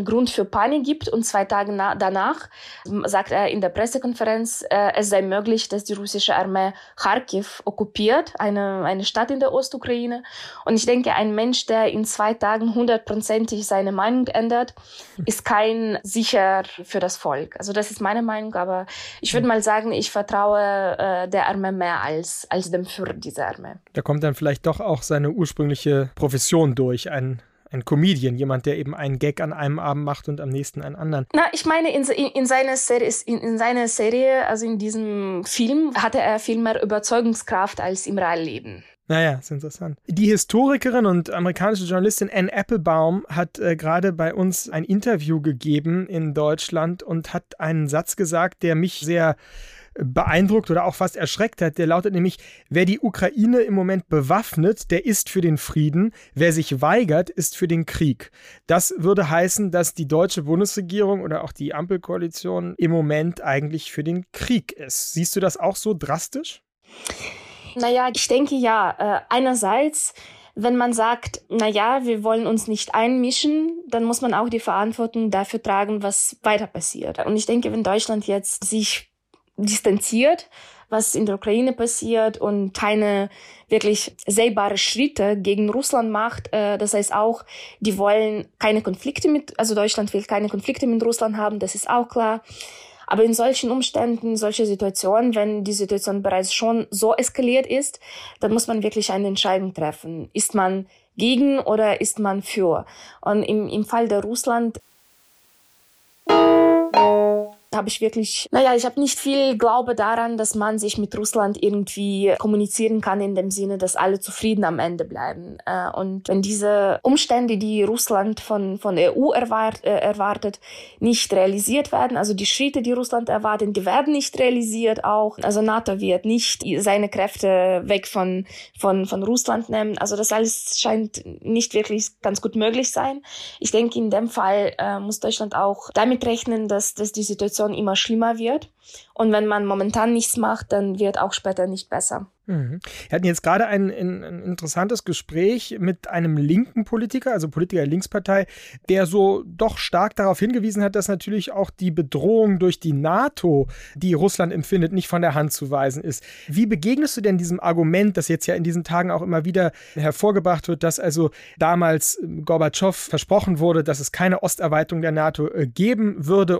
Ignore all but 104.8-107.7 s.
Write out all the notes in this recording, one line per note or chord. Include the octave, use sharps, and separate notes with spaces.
E4 G#4 A#4
G#3 G#5 A#5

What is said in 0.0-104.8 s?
Grund für Panik gibt. Und zwei Tage danach sagt er in der Pressekonferenz, äh, es sei möglich, dass die russische Armee Kharkiv okkupiert, eine, eine Stadt in der Ostukraine. Und ich denke, ein Mensch, der in zwei Tagen hundertprozentig seine Meinung ändert, ist kein sicher für das Volk. Also das ist meine Meinung, aber ich würde mal sagen, ich vertraue äh, der Armee mehr als, als dem Führer dieser Armee. Da kommt dann vielleicht doch auch seine ursprüngliche Profession durch, ein ein Comedian, jemand, der eben einen Gag an einem Abend macht und am nächsten einen anderen. Na, ich meine, in, in, in seiner Serie, in, in seiner Serie, also in diesem Film, hatte er viel mehr Überzeugungskraft als im Realleben. Naja, ist interessant. Die Historikerin und amerikanische Journalistin Anne Applebaum hat äh, gerade bei uns ein Interview gegeben in Deutschland und hat einen Satz gesagt, der mich sehr beeindruckt oder auch fast erschreckt hat. Der lautet nämlich, wer die Ukraine im Moment bewaffnet, der ist für den Frieden. Wer sich weigert, ist für den Krieg. Das würde heißen, dass die deutsche Bundesregierung oder auch die Ampelkoalition im Moment eigentlich für den Krieg ist. Siehst du das auch so drastisch? Naja, ich denke ja. Äh, einerseits wenn man sagt, na ja, wir wollen uns nicht einmischen, dann muss man auch die Verantwortung dafür tragen, was weiter passiert. Und ich denke, wenn Deutschland jetzt sich distanziert, was in der Ukraine passiert und keine wirklich sehbare Schritte gegen Russland macht. Äh, das heißt auch, die wollen keine Konflikte mit, also Deutschland will keine Konflikte mit Russland haben, das ist auch klar. Aber in solchen Umständen, solche Situationen, wenn die Situation bereits schon so eskaliert ist, dann muss man wirklich eine Entscheidung treffen. Ist man gegen oder ist man für? Und im, im Fall der Russland